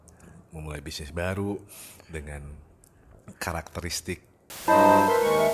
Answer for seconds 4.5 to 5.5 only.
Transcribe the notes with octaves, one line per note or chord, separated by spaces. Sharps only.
G2 F#3 E4 C5 D#5 A5 B5
A5
A#4 B4 E5 C6
D#2 G#3 C#6
E5